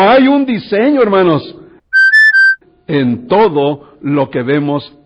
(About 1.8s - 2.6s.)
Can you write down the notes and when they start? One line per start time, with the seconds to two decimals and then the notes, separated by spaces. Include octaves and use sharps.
1.93 G6
2.12 A6
2.32 G6